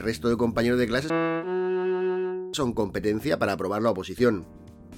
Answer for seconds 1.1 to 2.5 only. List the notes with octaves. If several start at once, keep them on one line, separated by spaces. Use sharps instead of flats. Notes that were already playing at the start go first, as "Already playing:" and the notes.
Already playing: E3
F#3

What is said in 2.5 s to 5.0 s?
son competencia para aprobar la oposición.